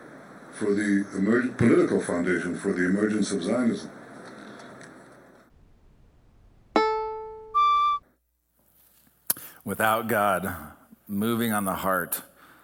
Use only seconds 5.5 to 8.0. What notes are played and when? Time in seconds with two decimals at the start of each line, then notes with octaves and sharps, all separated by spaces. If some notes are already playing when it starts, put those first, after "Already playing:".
6.76 A4
7.55 D6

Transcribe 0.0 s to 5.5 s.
for the political foundation for the emergence of Zionism.